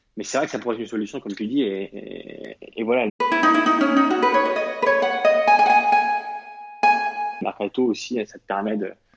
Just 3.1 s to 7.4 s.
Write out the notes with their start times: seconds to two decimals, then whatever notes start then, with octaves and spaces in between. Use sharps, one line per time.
3.20 B4
3.32 E4
3.43 D#4
3.54 E4
3.66 D#4
3.81 C#4
3.96 D#4
4.10 F#4
4.22 B4
4.34 C#5
4.45 D#5
4.56 D#5
4.82 B4
4.86 C#5
5.02 F#5
5.25 D#5
5.47 G#5
5.59 G#5
5.66 F#5
5.70 G#5
5.92 G#5
6.83 G#5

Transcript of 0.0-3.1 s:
mais c'est vrai que ça pourrait être une solution, comme tu dis, et, voilà, le